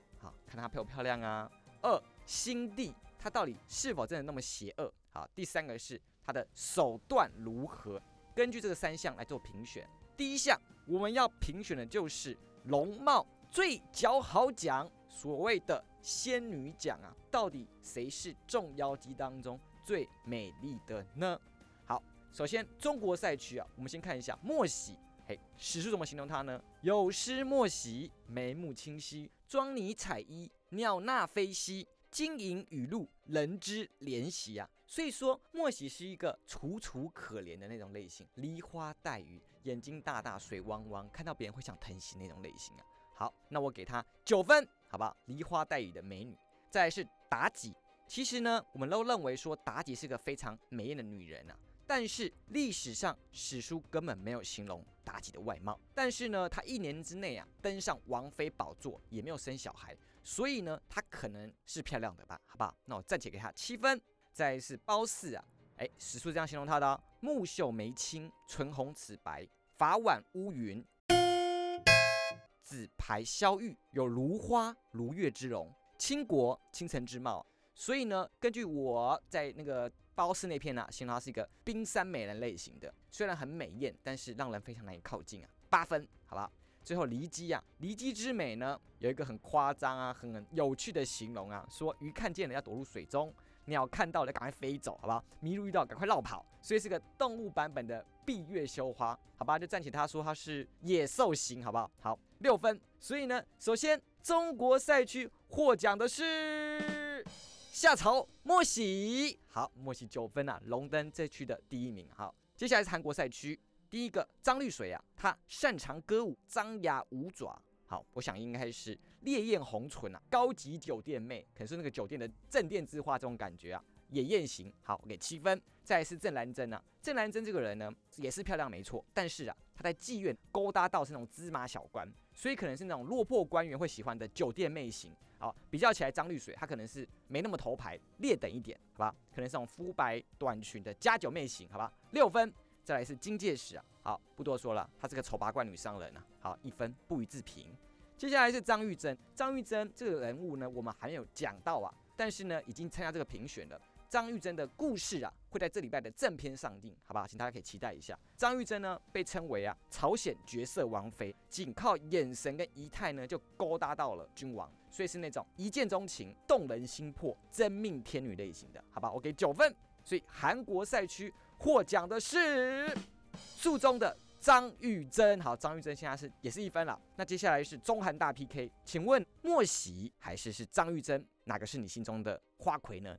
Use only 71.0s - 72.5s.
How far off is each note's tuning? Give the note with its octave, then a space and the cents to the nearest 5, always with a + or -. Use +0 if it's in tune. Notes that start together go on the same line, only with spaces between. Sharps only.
F4 +10 F#5 -35
C5 +45 E5 +0 G#5 +0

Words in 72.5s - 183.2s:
紫排萧玉，有如花如月之容，倾国倾城之貌。所以呢，根据我在那个褒姒那篇呢，形容她是一个冰山美人类型的，虽然很美艳，但是让人非常难以靠近啊。八分，好不好？最后骊姬啊，骊姬之美呢，有一个很夸张啊、很有趣的形容啊，说鱼看见了要躲入水中。鸟看到了，赶快飞走，好不好？麋鹿遇到，赶快绕跑。所以是个动物版本的闭月羞花，好吧？就暂且他说它是野兽型，好不好？好，六分。所以呢，首先中国赛区获奖的是夏朝莫喜，好，莫喜九分啊，龙登这区的第一名。好，接下来是韩国赛区，第一个张绿水啊，他擅长歌舞，张牙舞爪。好，我想应该是烈焰红唇啊，高级酒店妹，可能是那个酒店的镇店之花这种感觉啊，野艳型。好，我给七分。再来是郑兰珍啊，郑兰珍这个人呢也是漂亮没错，但是啊，她在妓院勾搭到是那种芝麻小官，所以可能是那种落魄官员会喜欢的酒店妹型。好，比较起来张绿水，她可能是没那么头牌，劣等一点，好吧？可能是那种肤白短裙的家酒妹型，好吧？六分。再来是金戒使啊，好不多说了，她是个丑八怪女商人啊，好一分不予置评。接下来是张玉珍，张玉珍这个人物呢，我们还没有讲到啊，但是呢已经参加这个评选了。张玉珍的故事啊，会在这礼拜的正片上映，好不好？请大家可以期待一下。张玉珍呢被称为啊朝鲜绝色王妃，仅靠眼神跟仪态呢就勾搭到了君王，所以是那种一见钟情、动人心魄、真命天女类型的，好吧？我给九分。所以韩国赛区获奖的是数中的张玉珍，好，张玉珍现在是也是一分了。那接下来是中韩大 PK，请问莫喜还是是张玉珍，哪个是你心中的花魁呢？